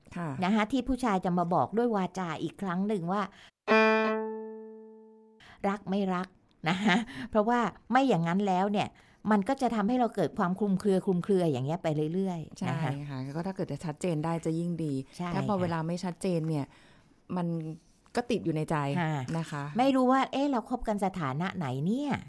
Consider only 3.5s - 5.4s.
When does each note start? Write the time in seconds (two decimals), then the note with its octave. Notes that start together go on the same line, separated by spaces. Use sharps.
3.68 A3